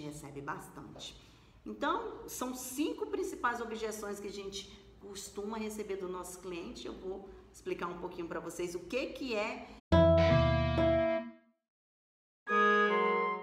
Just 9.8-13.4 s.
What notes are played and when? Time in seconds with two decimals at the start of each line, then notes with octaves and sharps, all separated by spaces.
9.92 F2 E3 E4
10.18 A#4 F#5
10.30 D#2 B2 A#3
10.77 E4
12.49 G#3 A#4 D#6 G#6
12.90 F#3 A#4 C6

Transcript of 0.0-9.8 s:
recebe bastante. Então, são cinco principais objeções que a gente costuma receber do nosso cliente. Eu vou explicar um pouquinho para vocês o que que é